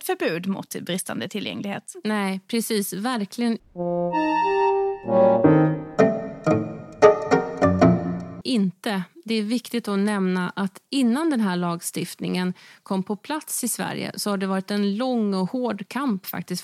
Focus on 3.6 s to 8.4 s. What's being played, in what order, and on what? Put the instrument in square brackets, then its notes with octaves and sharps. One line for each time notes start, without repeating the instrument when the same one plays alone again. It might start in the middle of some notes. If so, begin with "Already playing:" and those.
[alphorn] F3
[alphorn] D#4 [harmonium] A5 A#5
[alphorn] G4
[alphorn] A#2 [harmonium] F#3 G3 C#4
[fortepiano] D#3 [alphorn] C4 [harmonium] A4
[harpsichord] G3 A3 C4
A2 D#3
D4 F#4 G#4 A4 D5 D#5
C4 F#4 A#4
F#2 D5
F2 A#2 E4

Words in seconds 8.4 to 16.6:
inte. Det är viktigt att nämna att innan den här lagstiftningen kom på plats i Sverige så har det varit en lång och hård kamp faktiskt